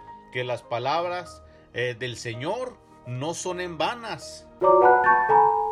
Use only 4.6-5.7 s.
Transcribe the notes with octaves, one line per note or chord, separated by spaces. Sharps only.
F4 F#4 C#5 D5 A#5 D6
B4 F#5 A5 B5 F#6
A5 C#6 G6 A6
A4 G#5 A#5 B5